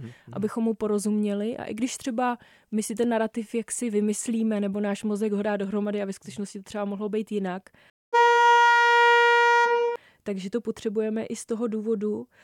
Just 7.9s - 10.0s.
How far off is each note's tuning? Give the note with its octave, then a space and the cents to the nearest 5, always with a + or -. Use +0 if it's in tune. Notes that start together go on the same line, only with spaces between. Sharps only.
A#4 +30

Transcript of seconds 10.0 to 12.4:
takže to potřebujeme i z toho důvodu,